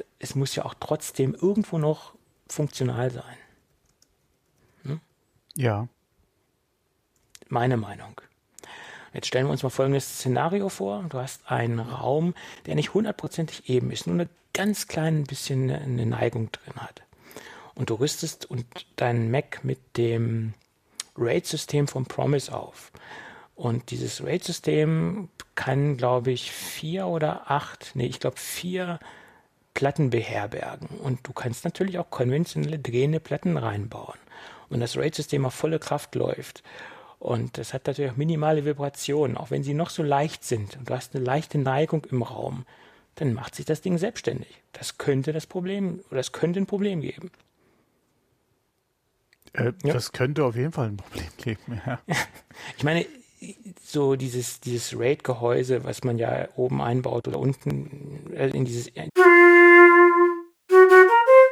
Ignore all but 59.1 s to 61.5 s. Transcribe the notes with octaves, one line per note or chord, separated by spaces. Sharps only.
F#4
F4
F#4
F#4
A#4
C5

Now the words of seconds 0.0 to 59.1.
es muss ja auch trotzdem irgendwo noch funktional sein. Hm? Ja. Meine Meinung. Jetzt stellen wir uns mal folgendes Szenario vor. Du hast einen Raum, der nicht hundertprozentig eben ist, nur ein ganz klein bisschen eine Neigung drin hat und du rüstest und dein Mac mit dem RAID-System von Promise auf. Und dieses RAID-System kann, glaube ich, vier oder acht, nee, ich glaube vier Platten beherbergen. Und du kannst natürlich auch konventionelle drehende Platten reinbauen. Und das RAID-System auf volle Kraft läuft. Und das hat natürlich auch minimale Vibrationen, auch wenn sie noch so leicht sind. Und du hast eine leichte Neigung im Raum, dann macht sich das Ding selbstständig. Das könnte das Problem, oder das könnte ein Problem geben. Äh, ja. Das könnte auf jeden Fall ein Problem geben, ja. Ich meine, so dieses, dieses RAID-Gehäuse, was man ja oben einbaut oder unten äh, in dieses, in